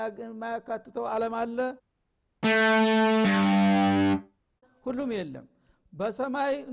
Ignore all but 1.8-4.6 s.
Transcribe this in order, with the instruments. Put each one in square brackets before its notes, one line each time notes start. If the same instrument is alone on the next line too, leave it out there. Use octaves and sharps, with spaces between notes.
[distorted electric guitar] A3
G2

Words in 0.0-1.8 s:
የማያካትተው ዓለም አለ።